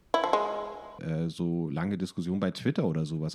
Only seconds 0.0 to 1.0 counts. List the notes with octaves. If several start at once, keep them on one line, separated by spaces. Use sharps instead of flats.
E4
F3
G#3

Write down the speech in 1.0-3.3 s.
äh, so lange Diskussionen bei Twitter oder sowas